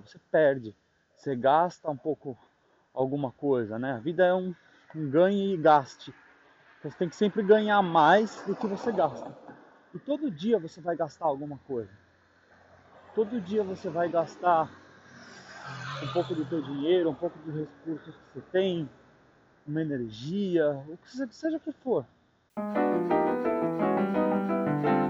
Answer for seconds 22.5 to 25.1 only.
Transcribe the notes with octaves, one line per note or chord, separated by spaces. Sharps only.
G#3
B3 D4 F#4
F3
A#3 D#4 G4
B3
E4 A4
E3
G#3 C#4 F#4
G3
B3 D#4
G3
B3 E4
D3
G3 C4 F4 A4